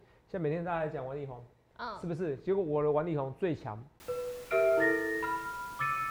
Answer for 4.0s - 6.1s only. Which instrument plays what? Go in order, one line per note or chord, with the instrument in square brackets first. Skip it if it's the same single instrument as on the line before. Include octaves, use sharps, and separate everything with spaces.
[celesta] B4
G4 A#4 E5 F6 D7
E4 A4 A6 A#6
B5 F6
D6 E6 A6 C#7 D#7